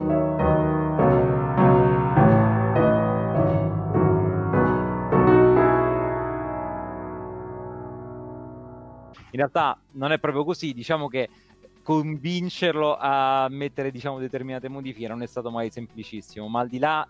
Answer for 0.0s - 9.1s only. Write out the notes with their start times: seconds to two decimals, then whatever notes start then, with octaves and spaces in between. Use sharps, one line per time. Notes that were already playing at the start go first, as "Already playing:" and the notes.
Already playing: D#2 D#3 F#3 B4 D#5
0.09 C#5 E5
0.39 D#2 D#3 F#3 B4 D#5
0.98 C#2 B2 F#3 A4 C#5
1.57 C#2 B2 F#3
2.16 A1 A2 E3
2.75 A1 A2 E3 B4 D#5
3.34 G#1 F#2 E3 C#5 E5
3.90 G#4
3.94 G#1 F#2 E3 F#4 A4
4.53 B1 B2 F#3 G#4 B4
5.12 B1 B2 F#3 F#4 A4
5.27 D#4 F#4
5.56 E4 G#4